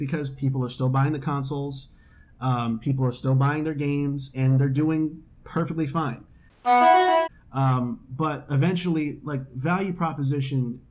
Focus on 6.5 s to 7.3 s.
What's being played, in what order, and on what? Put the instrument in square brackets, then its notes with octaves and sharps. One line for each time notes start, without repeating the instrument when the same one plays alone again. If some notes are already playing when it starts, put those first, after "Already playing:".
[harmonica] B3 [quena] F#5
[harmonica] E4
F#4
E4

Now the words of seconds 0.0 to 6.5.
because people are still buying the consoles, um, people are still buying their games, and they're doing perfectly fine.